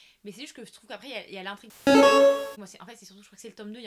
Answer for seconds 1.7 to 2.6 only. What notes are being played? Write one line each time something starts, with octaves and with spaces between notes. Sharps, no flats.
C#4
A4
C#5